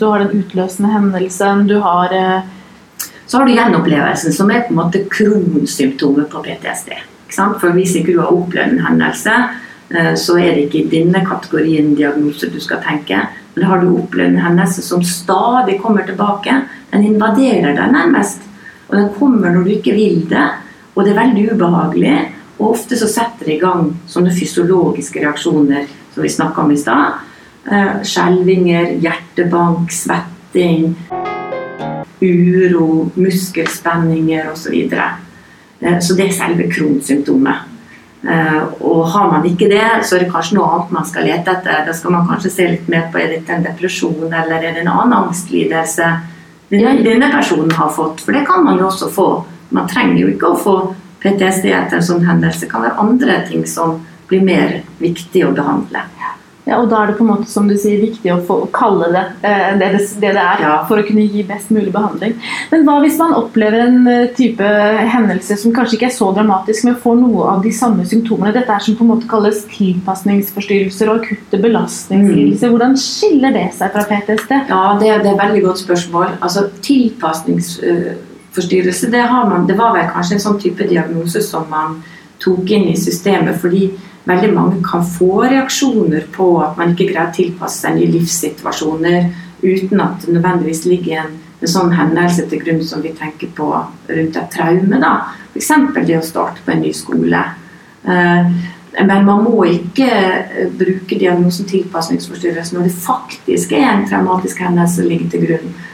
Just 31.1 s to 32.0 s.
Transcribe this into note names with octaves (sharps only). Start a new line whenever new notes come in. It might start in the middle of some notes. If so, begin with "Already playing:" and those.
Already playing: C3 F3 G#3 F#4 G#4
G#4
C5
D#3 A#3 C#4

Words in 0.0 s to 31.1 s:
Du har den utløsende hendelsen. Du har eh... Så har du gjenopplevelsen, som er på en måte kronsymptomet på PTSD. For hvis ikke du har opplevd en hendelse, eh, så er det ikke i denne kategorien diagnoser du skal tenke. Men har du opplevd en hendelse som stadig kommer tilbake, den invaderer deg nærmest. Og den kommer når du ikke vil det, og det er veldig ubehagelig. Og ofte så setter det i gang sånne fysiologiske reaksjoner som vi snakka om i stad Eh, skjelvinger, hjertebank, svetting,